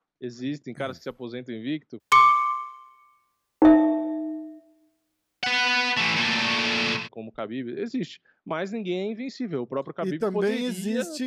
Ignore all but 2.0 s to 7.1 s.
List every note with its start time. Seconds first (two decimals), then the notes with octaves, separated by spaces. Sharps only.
2.12 C6 D6 C#7
3.62 D#4 E5
5.43 B4 F#5
5.97 E3 A3
6.17 A#2 A3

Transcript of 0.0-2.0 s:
Existem caras que se aposentam invicto,